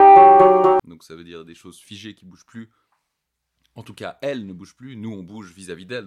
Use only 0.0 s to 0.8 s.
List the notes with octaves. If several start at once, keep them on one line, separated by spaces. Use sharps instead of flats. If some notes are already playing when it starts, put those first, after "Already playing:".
Already playing: D#4 G4
F#3
F#3
F#3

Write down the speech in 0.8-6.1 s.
Donc ça veut dire des choses figées qui bougent plus. En tout cas, elle ne bouge plus. Nous, on bouge vis-à-vis d'elle.